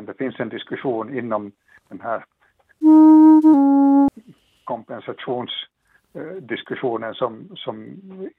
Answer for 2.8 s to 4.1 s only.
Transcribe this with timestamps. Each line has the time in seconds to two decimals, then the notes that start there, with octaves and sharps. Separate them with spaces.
2.83 D#4
3.43 D#4
3.54 C#4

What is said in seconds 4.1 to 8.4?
kompensationsdiskussionen som, som